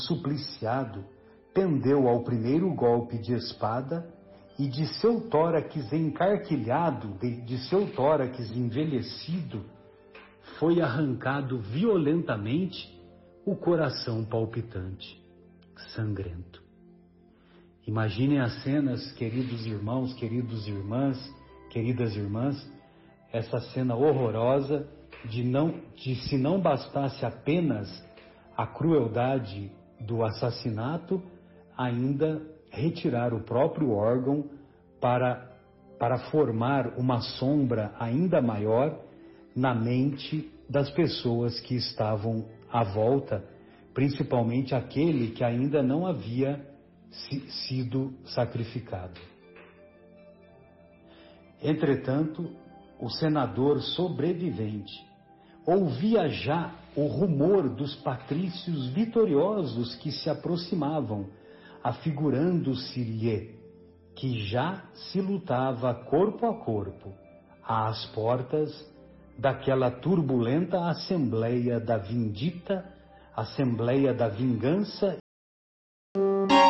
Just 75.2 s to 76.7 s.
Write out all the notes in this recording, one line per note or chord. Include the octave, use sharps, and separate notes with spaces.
G3
C#4 C#5 G5 A#5 C6